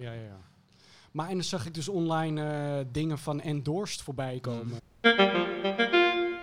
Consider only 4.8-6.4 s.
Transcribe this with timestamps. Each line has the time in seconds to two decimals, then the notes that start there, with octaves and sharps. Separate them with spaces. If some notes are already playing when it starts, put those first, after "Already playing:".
5.05 A#3
5.19 G3
5.34 F3
5.64 G3
5.79 A#3
5.93 F4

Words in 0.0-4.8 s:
Ja, ja, ja. Maar en dan zag ik dus online eh, dingen van endorsed voorbij komen.